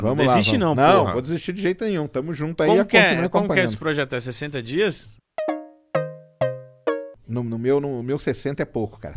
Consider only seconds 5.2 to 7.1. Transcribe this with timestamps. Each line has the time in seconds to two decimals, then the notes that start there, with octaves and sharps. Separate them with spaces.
5.38 D#5
5.48 D#4 C#5 F5
5.95 D#3 C5 D#5
6.41 C3 C5 D#5
6.87 D#4 A#4 C#5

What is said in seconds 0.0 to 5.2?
vamos não lá. desiste vamos. não, Não, porra. vou desistir de jeito nenhum. Tamo junto aí Como e que, é, como que é esse projeto? É 60 dias?